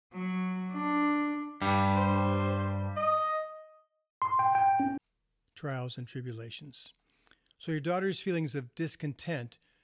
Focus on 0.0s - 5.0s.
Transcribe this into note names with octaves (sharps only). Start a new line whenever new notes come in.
F#3
D4
G2 G3
C5
D#5
C6
G5
G5
C#4